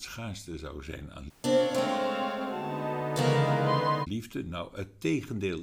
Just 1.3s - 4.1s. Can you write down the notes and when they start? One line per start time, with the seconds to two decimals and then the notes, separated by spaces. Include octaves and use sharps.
1.44 C4 D4 C#5 F5
1.74 G#3 A3 C4
2.50 D3 B3 D#4 F#4 A5
3.16 C#3 E3 G#3 A#3 A#4
3.62 B4 C6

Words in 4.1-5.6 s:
liefde. Nou, het tegendeel